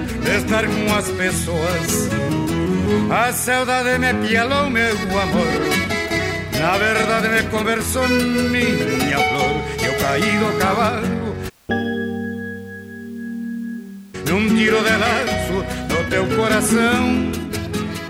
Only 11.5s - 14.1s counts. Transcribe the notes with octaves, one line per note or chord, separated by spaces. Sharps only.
G2 G3 A#3 G4 G#6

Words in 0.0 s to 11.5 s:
prestar com as pessoas. A saudade me pialou, meu amor na verdade me conversou minha flor Eu caí do cavalo